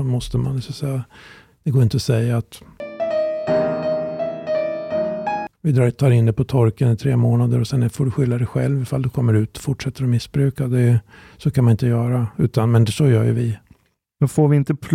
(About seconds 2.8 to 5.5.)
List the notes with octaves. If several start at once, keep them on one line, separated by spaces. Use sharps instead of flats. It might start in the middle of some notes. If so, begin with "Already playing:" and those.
Already playing: D5
E5
D#5
E2 C3 D#3 G3 D#5
D#5
E5
D#5
D5
A1 A2 F#3 D#5
G#5